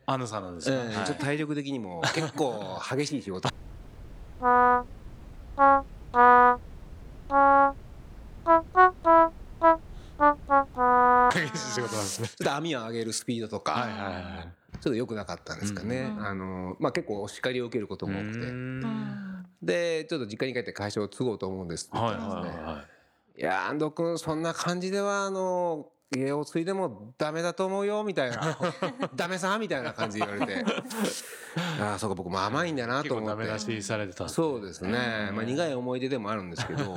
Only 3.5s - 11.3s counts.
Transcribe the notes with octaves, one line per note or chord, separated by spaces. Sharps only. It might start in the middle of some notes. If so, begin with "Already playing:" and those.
B3
C#4
B3
C#4
E4
F#4
E4
E4
D4
C#4
B3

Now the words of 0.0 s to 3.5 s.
あのさんなんですか、えー、ちょっと体力的にも結構激しい仕事。